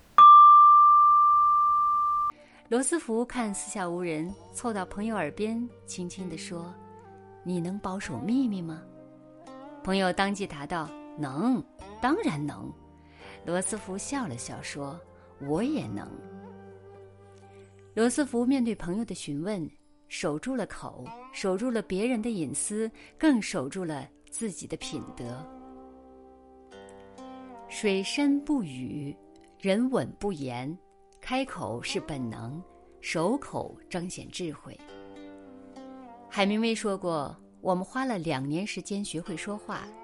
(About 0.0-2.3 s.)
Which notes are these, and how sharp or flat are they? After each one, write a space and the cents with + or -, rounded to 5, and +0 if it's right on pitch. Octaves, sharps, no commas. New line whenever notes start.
D6 +10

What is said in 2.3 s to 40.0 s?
罗斯福看四下无人，凑到朋友耳边，轻轻地说：“你能保守秘密吗？”朋友当即答道：“能，当然能。”罗斯福笑了笑说。我也能。罗斯福面对朋友的询问，守住了口，守住了别人的隐私，更守住了自己的品德。水深不语，人稳不言。开口是本能，守口彰显智慧。海明威说过：“我们花了两年时间学会说话，